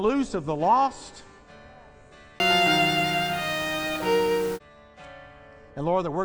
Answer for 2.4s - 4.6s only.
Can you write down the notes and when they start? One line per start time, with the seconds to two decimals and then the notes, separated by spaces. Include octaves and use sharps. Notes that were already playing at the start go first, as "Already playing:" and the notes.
Already playing: F#3 F4 F#4 F5
2.50 F3
2.66 D#3
3.34 D#5
4.02 F#3 A#4